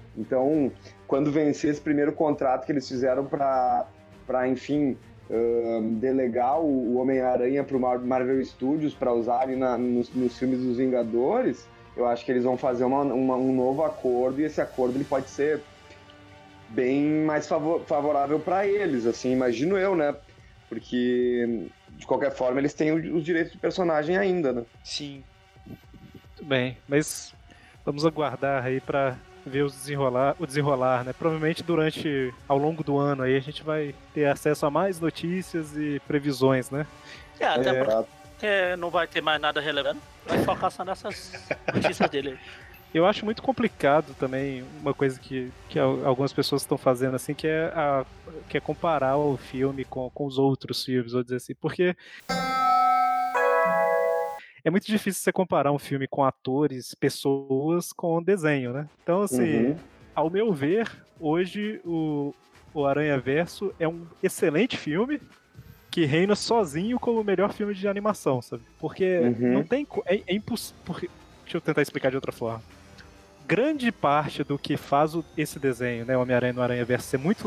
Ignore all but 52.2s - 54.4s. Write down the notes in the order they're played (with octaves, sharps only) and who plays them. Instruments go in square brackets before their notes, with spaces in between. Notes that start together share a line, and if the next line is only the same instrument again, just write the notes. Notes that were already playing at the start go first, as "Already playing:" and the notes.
[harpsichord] C4
[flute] F#5
[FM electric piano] B4 C#5 G#5 [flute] E5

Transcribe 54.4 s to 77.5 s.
é muito difícil você comparar um filme com atores, pessoas, com desenho, né? Então, assim, Uhum. Ao meu ver, hoje o, o Aranha Verso é um excelente filme que reina sozinho como o melhor filme de animação, sabe? Porque Uhum. não tem. É, é impossível. Deixa eu tentar explicar de outra forma. Grande parte do que faz o- esse desenho, né, Homem-Aranha no Aranha Verso, ser muito